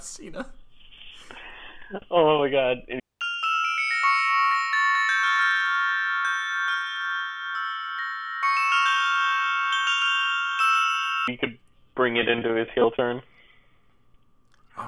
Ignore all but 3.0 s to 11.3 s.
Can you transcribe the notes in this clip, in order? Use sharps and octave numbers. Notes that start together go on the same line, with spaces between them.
F6 F7
E6 E7
D7
C#7
A#6
C#6 C#7
A#6
A6
A6
G6
F6
F6
G6
F6
E6
A#6
C#6 C#7
E6 E7
F6 F7
G6 G7
G6 G7
F6 F7
F6 F7
E6 E7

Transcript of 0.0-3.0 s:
Cena. Oh my god. And